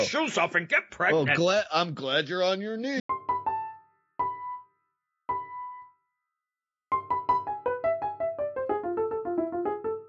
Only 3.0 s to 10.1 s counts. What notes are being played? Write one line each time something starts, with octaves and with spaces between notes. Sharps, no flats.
C6
B5
A5
B5
B5
C6
B5
B5
G#5
B4
E5
G#5
E5
D5
C5
G#4
F4
A4
A4
F4
E4
F4
G#4
A4